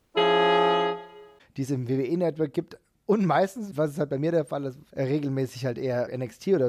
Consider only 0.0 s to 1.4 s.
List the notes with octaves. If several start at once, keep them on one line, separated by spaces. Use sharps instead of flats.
F3 C#4 E4 G#4